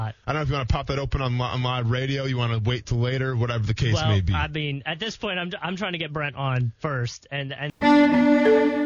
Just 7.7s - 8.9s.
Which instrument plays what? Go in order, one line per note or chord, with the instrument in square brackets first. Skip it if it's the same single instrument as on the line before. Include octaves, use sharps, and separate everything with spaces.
[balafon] B3 [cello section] D4
[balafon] B3 [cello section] D4
[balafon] A4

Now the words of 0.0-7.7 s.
I don't know if you want to pop that open on, on live radio. You want to wait till later, whatever the case Well, may be. I mean, at this point, I'm I'm trying to get Brent on first, and and